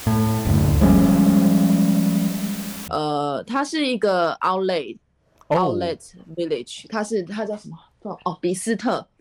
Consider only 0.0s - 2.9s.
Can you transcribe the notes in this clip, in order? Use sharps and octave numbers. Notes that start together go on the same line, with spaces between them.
A2
F#1 D2
F3 G3 G#3 C#4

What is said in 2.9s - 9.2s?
呃，它是一个 outlet、哦。outlet village，它是它叫什么？哦，比斯特。